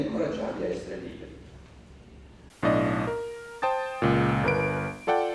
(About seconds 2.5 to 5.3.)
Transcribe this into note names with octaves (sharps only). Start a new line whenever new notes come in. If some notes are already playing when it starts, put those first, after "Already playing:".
B1 A2 D4 D5 D#5
A#4
C5 G5 A5 D#6 A6
C#2 A#2
G1 A#4 B4 D7
F4 A4 D5 F#5 G5